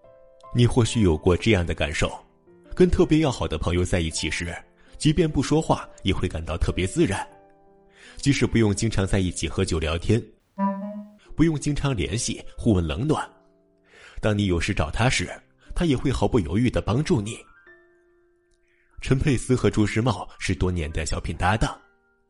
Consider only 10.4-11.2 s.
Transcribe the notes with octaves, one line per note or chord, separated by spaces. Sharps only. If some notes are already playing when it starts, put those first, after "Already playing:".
G3
G#3